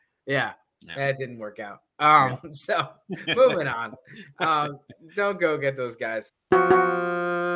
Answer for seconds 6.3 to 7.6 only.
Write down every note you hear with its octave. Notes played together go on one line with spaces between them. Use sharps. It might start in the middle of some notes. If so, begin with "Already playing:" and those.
F3 F#4
F#4